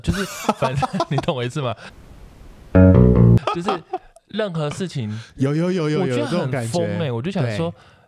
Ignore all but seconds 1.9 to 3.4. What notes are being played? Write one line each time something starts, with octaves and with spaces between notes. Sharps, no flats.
F#2
B1
A#1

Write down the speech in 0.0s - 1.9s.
就是反正 你懂我意思吗？